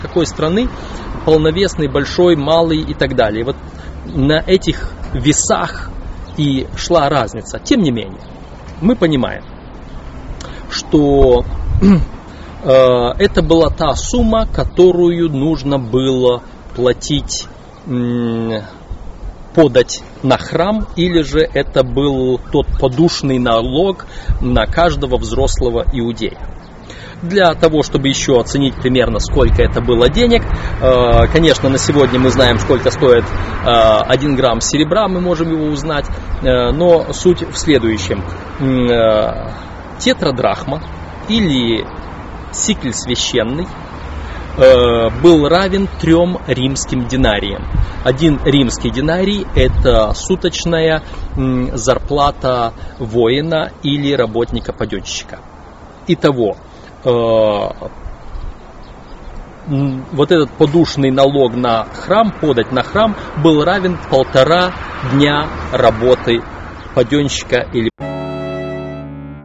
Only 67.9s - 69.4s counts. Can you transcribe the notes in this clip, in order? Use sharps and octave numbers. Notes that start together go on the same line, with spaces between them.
D2 D3 F#3 C#4 E5